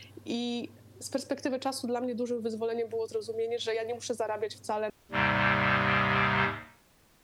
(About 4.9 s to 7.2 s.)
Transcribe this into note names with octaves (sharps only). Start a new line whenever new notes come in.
D#2 G#2 C3 G3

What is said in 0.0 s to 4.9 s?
I z perspektywy czasu dla mnie dużym wyzwoleniem było zrozumienie, że ja nie muszę zarabiać wcale